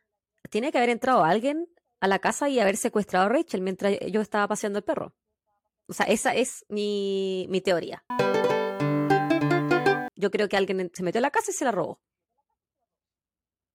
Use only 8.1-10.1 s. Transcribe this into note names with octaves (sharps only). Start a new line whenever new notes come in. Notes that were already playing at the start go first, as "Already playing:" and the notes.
Already playing: B3
G3 B4
A4
B4
G3 A4
D3
D3 G4
E4
D3
F4
B3 F4
G4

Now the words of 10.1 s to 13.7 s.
Yo creo que alguien se metió a la casa y se la robó.